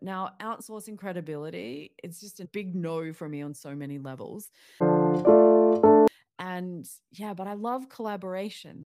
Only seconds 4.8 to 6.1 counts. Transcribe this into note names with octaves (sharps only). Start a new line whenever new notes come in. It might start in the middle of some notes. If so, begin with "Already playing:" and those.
Already playing: D3 F3 D4 F4 C5
A3 F4 D5
A3 D4 A4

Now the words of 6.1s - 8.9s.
And yeah, but I love collaboration.